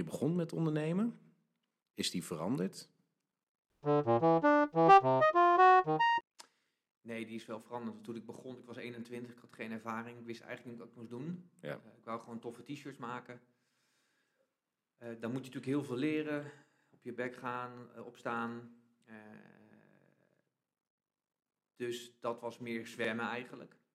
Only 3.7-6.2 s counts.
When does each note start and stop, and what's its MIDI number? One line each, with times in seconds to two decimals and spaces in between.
3.85 3.99 50
4.06 4.17 46
4.22 4.37 52
4.43 4.64 62
4.75 4.87 52
4.88 4.97 67
5.03 5.19 48
5.21 5.29 75
5.34 5.56 65
5.58 5.79 66
5.86 5.96 51
6.00 6.17 82